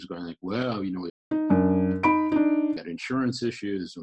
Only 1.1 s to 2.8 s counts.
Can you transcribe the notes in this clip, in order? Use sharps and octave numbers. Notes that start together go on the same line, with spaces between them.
D#4
F#2 D4
D#4 B5 D7
D4 D#4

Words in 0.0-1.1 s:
going like, well, you know, we